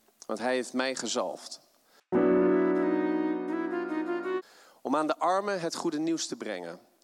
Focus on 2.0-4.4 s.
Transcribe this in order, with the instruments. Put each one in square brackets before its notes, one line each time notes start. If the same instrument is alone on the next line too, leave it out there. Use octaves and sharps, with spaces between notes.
[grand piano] F#3 B3 D4 [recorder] E4
[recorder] F4
E4
E4
D#4
D#4
E4
F4
D#4
F4
F#4